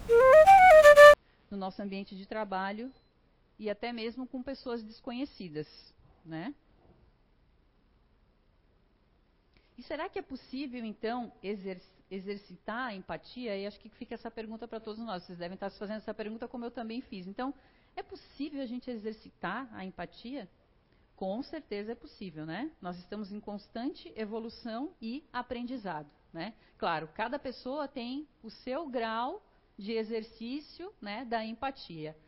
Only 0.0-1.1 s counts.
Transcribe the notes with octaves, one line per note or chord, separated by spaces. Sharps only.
A#4
C5
D#5
G5
F#5
D#5
D5
D5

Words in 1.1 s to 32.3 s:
no nosso ambiente de trabalho e até mesmo com pessoas desconhecidas, né? E será que é possível, então, exercitar a empatia? E acho que fica essa pergunta para todos nós. Vocês devem estar se fazendo essa pergunta como eu também fiz. Então, é possível a gente exercitar a empatia? Com certeza é possível, né? Nós estamos em constante evolução e aprendizado, né? Claro, cada pessoa tem o seu grau de exercício né, da empatia.